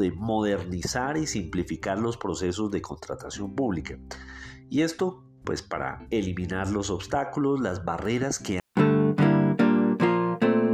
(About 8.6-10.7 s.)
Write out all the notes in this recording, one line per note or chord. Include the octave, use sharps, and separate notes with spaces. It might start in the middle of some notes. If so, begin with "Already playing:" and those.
G2 D3 A3
G2 D3 G3 A#3 E4
A#2 G3 A#3 D4
A#2 F3 A#3 F4
A#2 A3 C4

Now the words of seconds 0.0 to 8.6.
de modernizar y simplificar los procesos de contratación pública. Y esto pues para eliminar los obstáculos, las barreras que